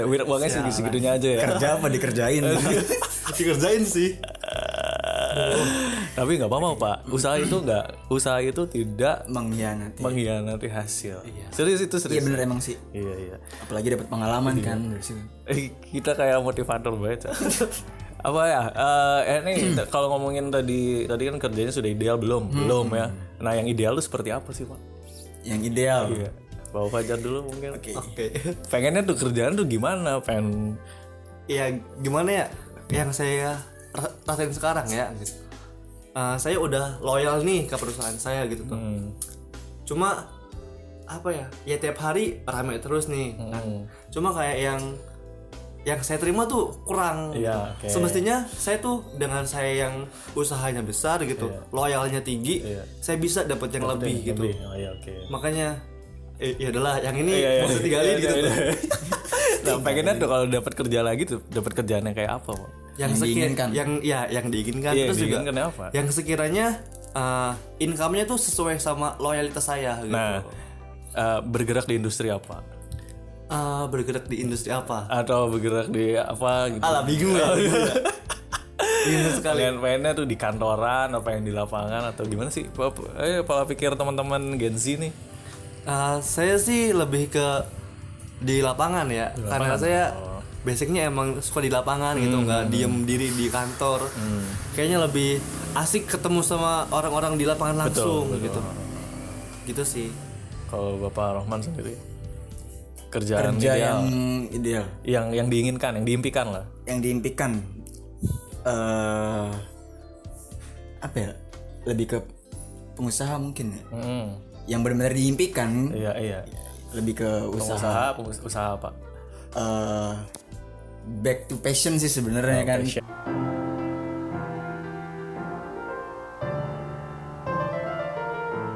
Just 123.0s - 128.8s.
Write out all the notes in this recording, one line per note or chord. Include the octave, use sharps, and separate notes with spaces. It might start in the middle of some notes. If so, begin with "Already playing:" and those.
Already playing: A#1 A#2
F4
F1 F2 C3 F3 E4
E4
E2 E3 F4
G4
F4
G4
G4
A#1 A#2 F3 F4
F4
G4
A#4
C5
E1 D2 D3 F3 D5
E2 D3 F3 C5
D5
E5
F5
D5
A#4
A#4
A2 F3 A4